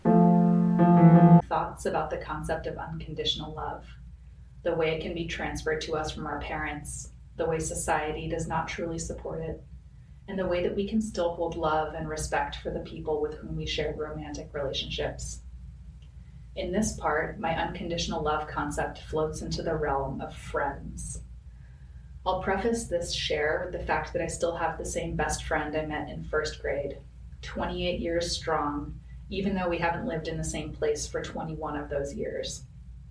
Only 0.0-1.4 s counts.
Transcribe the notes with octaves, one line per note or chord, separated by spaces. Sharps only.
F3 A3
F3
E3
F3